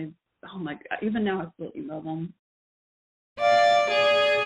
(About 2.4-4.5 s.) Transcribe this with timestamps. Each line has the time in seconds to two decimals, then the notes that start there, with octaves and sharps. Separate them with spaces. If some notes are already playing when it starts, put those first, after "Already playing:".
3.40 D5 F5
3.91 G#4 D5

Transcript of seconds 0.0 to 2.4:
They, oh my God, even now I still email them.